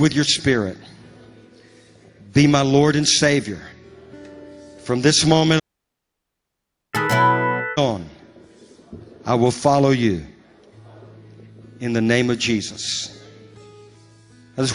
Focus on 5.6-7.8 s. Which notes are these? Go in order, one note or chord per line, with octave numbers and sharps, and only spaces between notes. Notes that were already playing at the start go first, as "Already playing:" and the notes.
D#3 G#4 A4 B4
B2 F#3 E4